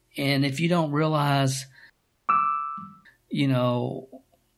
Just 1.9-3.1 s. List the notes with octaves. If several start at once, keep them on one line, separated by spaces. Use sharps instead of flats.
D6 E6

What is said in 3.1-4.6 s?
you know,